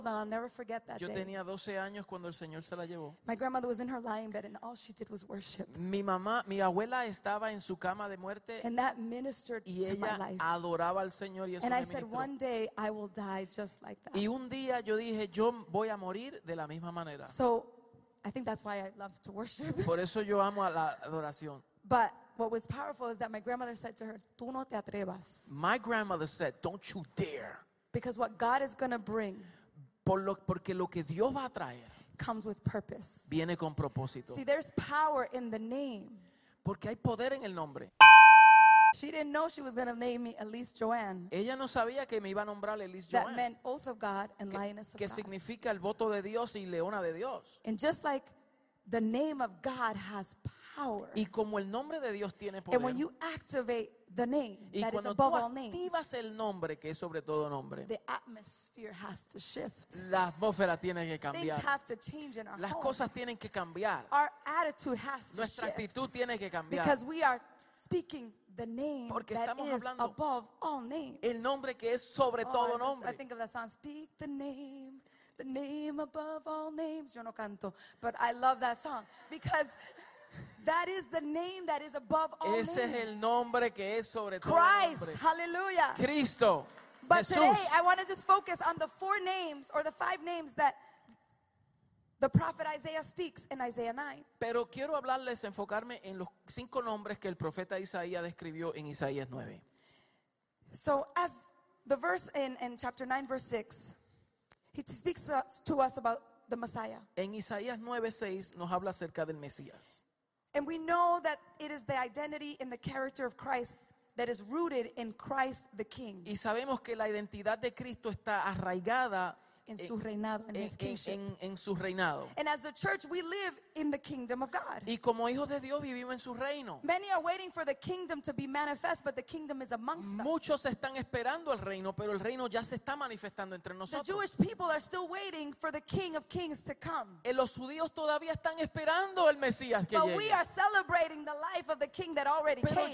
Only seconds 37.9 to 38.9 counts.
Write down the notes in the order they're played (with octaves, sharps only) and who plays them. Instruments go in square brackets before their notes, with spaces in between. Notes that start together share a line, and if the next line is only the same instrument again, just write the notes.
[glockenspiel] A5 C6 G6 D7 D#7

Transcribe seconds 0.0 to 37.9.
old, and I'll never forget that Yo day. tenía 12 años cuando el Señor se la llevó. My grandmother was in her lying bed, and all she did was worship, Mi mamá, mi abuela estaba en su cama de muerte and that ministered y to my ella life. adoraba al Señor y eso And me I said, ministró. one day I will die just like that. Y un día yo dije, yo voy a morir de la misma manera. So I think that's why I love to worship. Por eso yo amo a la adoración. But what was powerful is that my grandmother said to her, Tú no te atrevas. My grandmother said, don't you dare. Because what God is going to bring Por lo, porque lo que Dios va a traer comes with purpose. viene con propósito. See, there's power in the name. Porque hay poder en el nombre.